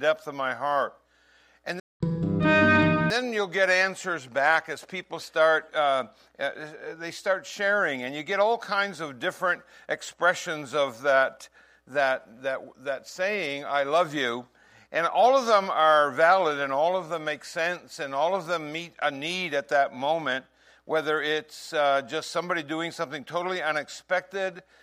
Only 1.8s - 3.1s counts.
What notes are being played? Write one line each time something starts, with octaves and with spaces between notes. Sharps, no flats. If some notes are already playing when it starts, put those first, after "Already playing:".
E3
G2
G2 D#4
A#3
E3